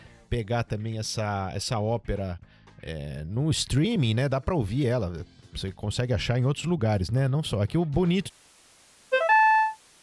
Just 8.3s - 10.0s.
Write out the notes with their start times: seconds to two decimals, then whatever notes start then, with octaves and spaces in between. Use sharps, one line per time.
9.13 C5
9.21 E5
9.29 A5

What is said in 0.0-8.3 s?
pegar também essa, essa ópera é, no streaming, né? Dá pra ouvir ela você consegue achar em outros lugares, né? Não só. Aqui o bonito